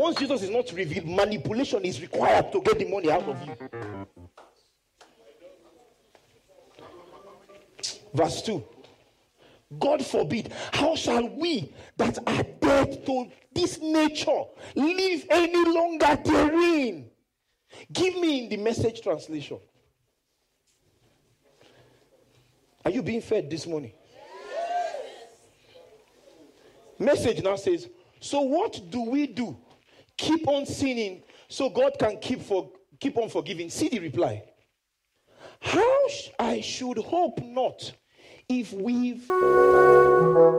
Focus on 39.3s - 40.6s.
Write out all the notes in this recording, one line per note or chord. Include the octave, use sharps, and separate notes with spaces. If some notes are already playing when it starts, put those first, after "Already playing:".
Already playing: F#4
C#2
C#2
C#2
C#2
C#2
E3
E3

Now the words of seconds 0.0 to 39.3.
once Jesus is not revealed, manipulation is required to get the money out of you. Verse 2. God forbid, how shall we that are dead to this nature live any longer therein? Give me in the message translation. Are you being fed this morning? Message now says, So what do we do? Keep on sinning so God can keep for keep on forgiving. See the reply. How sh- I should hope not if we've